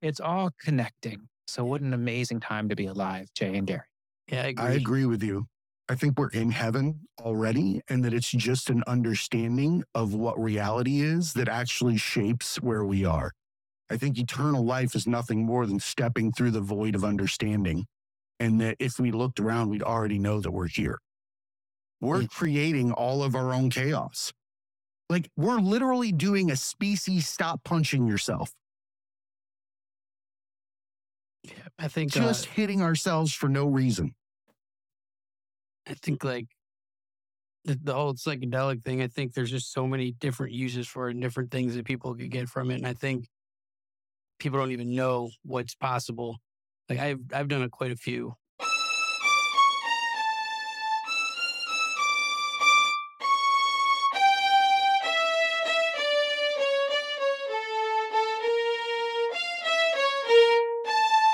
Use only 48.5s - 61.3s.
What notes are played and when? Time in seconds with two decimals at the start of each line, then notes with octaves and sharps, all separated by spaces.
48.62 E6
49.23 D6
49.54 C#6
49.85 A#5
50.16 A5
51.07 E6
51.37 F6
51.68 E6
51.99 D6
52.60 D6
53.22 C#6
54.13 G5
55.04 E5
55.66 E5
55.97 D5
56.58 C#5
56.89 D5
57.19 C#5
57.50 A4
58.11 A4
58.42 A#4
59.33 F5
59.65 E5
59.95 C#5
60.25 A#4
60.86 A5